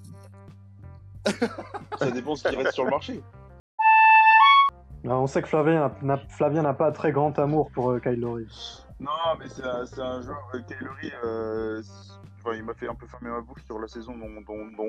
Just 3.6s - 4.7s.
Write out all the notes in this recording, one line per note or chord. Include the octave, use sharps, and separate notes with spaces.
A5
C#6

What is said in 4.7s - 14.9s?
Ah, on sait que Flavien n'a Flavien pas un très grand amour pour euh, Kyle Lowry. Non, mais c'est un, joueur. Euh, Kylori, euh, enfin, il m'a fait un peu fermer ma bouche sur la saison dont, dont- dont